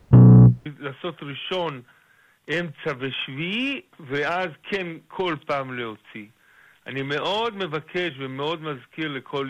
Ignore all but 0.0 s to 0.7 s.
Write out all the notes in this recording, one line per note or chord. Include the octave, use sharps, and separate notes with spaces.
B2 F#3 C#4